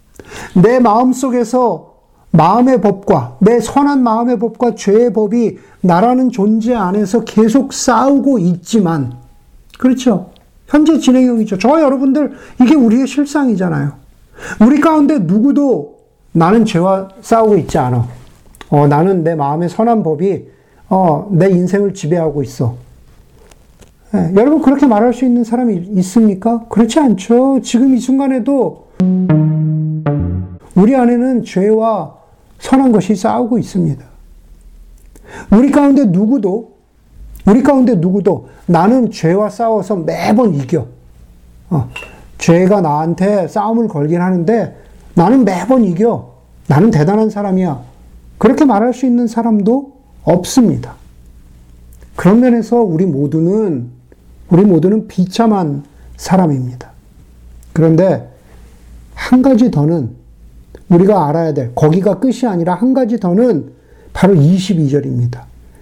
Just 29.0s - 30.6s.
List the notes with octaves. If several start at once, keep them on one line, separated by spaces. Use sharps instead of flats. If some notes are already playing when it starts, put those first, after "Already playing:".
Already playing: F#3
D#3
D3
F2
F#2